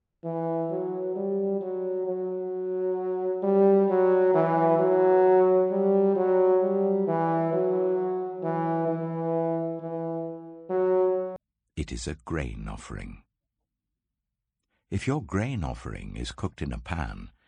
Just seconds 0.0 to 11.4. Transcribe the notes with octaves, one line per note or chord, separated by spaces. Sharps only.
E3
F#3
G3
F#3
F#3
G3
F#3
E3
F#3
G3
F#3
G3
E3
F#3
E3
E3
E3
F#3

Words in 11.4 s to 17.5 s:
It is a grain offering. If your grain offering is cooked in a pan,